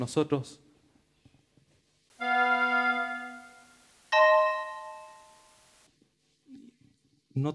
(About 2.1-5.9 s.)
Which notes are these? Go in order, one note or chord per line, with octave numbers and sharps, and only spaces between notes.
B3 F5
D#5 A5 C6 A#6